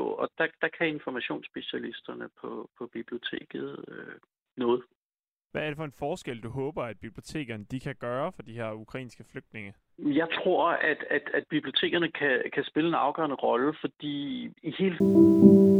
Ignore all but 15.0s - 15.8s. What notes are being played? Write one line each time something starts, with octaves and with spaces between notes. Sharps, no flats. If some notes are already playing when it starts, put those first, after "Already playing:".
Already playing: G3 E4
E4
G3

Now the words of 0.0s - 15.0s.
Og der, der kan informationsspecialisterne på, på biblioteket øh, noget. Hvad er det for en forskel, du håber, at bibliotekerne de kan gøre for de her ukrainske flygtninge? Jeg tror, at, at, at bibliotekerne kan, kan spille en afgørende rolle, fordi i hele